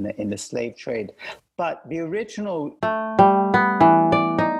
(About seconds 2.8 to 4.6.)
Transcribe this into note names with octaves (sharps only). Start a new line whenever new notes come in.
A3
G3
B3
E3
D5
D#4